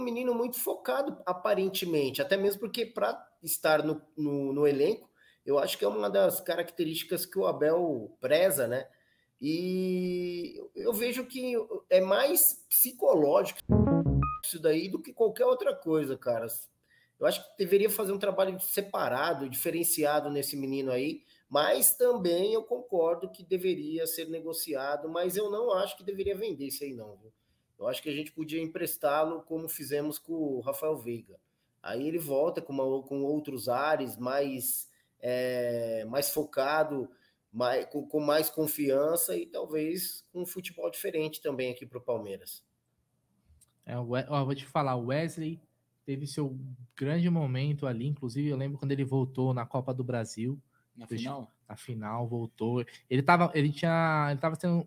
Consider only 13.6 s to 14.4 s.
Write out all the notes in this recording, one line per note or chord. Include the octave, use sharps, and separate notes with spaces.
E2 G2 B2 G#3 A3
E3 C#4
C2 C#3
D#6